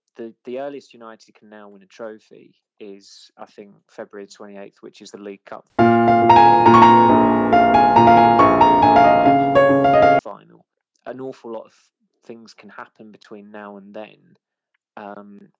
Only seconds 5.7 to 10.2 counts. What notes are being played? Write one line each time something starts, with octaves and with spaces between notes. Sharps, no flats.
A#2 F5
F5
A#2
A#5
G#5
A#2 A#5
C#6
A#5
A#1
A#1 F5
G#5
A#2 A#5
F5
G#5
A#1 C#6
A#5
A#1 G#5
F5
D#5
C#3 F5
C#5
C#3
F5
D#5
F5